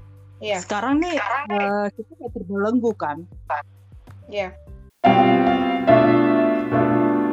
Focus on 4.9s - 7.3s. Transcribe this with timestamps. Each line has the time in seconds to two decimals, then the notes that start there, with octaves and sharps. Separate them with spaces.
5.04 B2 G3 C4 F4 F5
5.47 F5
5.87 B2 A3 D4 F4 E5
6.72 B2 A3 D4 F4